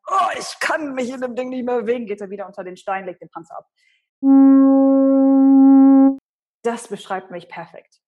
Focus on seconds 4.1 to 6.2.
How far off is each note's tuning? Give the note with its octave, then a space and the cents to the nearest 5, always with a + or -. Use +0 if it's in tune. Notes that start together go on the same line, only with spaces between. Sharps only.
C#4 -40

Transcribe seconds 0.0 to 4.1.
oh, ich kann mich in dem Ding nicht mehr bewegen, geht er wieder unter den Stein, legt den Panzer ab.